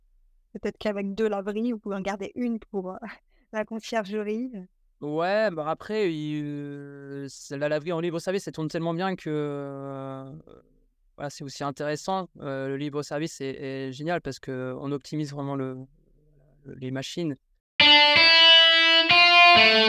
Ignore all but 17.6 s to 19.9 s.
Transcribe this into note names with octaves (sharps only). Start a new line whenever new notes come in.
D4
E4
F4
A3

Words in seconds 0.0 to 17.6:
Peut-être qu'avec deux laveries, vous pouvez en garder une pour euh, la conciergerie. Ouais, bah après, euh, la laverie en libre service, ça tourne tellement bien que euh, voilà, c'est aussi intéressant. le libre service est, génial parce qu'on optimise vraiment le, les machines.